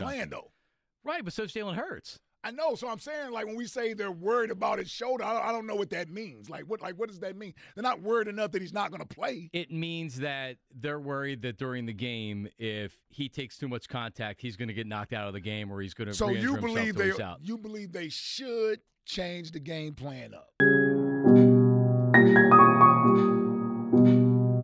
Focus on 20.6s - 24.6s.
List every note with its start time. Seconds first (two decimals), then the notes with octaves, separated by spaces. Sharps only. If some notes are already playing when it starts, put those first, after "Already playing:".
Already playing: C#3 G3 G#6
21.24 B2 G3
22.14 A#2 G3 A#6
22.36 G#6
22.51 D#6
22.59 C#6
22.81 C#6
23.04 A#2 G3
23.93 B2 G3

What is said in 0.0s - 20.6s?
playing though. Right, but so's Jalen Hurts. I know. So I'm saying, like, when we say they're worried about his shoulder, I don't, I don't know what that means. Like, what, like, what does that mean? They're not worried enough that he's not going to play. It means that they're worried that during the game, if he takes too much contact, he's going to get knocked out of the game, or he's going to. So you believe they, out. you believe they should change the game plan up?